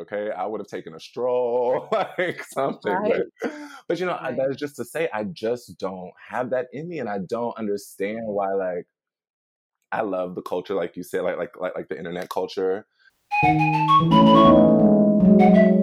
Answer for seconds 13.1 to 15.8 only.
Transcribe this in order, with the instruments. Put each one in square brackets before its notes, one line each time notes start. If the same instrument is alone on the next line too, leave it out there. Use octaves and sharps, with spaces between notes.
[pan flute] G#5
[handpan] D#3 [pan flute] F#5
[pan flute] G#5
A5
C#6
[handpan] E3
[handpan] A3 C#4 [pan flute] B5
[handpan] A3 C#4
[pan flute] B5
[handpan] C#4 E4 [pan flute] C#6
[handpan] B3 D#4
A3 C#4
A3
G#3
F#3
G#3
[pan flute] F#5
[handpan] F#3
[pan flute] E5